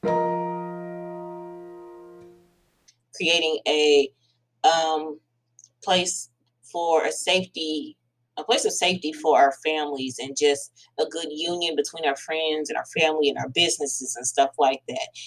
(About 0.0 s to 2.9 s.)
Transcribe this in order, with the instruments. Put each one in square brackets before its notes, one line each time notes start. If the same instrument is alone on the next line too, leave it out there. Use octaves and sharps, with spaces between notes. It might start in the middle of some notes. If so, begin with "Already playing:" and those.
[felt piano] F3 A#4 D#5 A#5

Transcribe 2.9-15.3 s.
creating a um, place for a safety, a place of safety for our families, and just a good union between our friends and our family and our businesses and stuff like that.